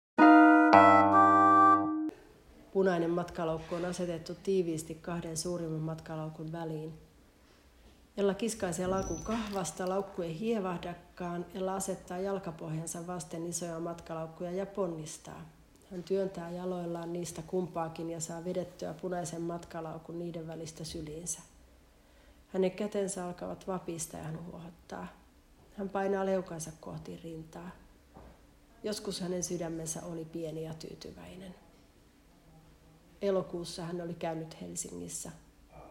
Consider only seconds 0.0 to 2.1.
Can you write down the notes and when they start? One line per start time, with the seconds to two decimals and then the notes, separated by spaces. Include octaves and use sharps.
0.18 D#4 B4 F5
0.73 G2 E5
1.13 G4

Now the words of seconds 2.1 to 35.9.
Punainen matkalaukku on asetettu tiiviisti kahden suurimman matkalaukun väliin. Ella kiskaisee laukun kahvasta, laukku ei hievahdakaan. Ella asettaa jalkapohjansa vasten isoja matkalaukkuja ja ponnistaa. Hän työntää jaloillaan niistä kumpaakin ja saa vedettyä punaisen matkalaukun niiden välistä syliinsä. Hänen kätensä alkavat vapista ja hän huohottaa. Hän painaa leukansa kohti rintaa. Joskus hänen sydämensä oli pieni ja tyytyväinen. Elokuussa hän oli käynyt Helsingissä.